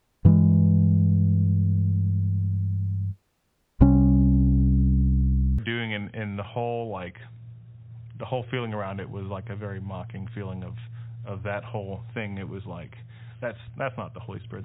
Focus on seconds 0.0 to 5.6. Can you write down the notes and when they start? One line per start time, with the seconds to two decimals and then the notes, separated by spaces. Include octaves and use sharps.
0.25 G2 E3 G#3
3.80 C2 C3 G3 C#4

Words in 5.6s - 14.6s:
doing, and and the whole like the whole feeling around it was like a very mocking feeling of of that whole thing. It was like that's that's not the Holy Spirit.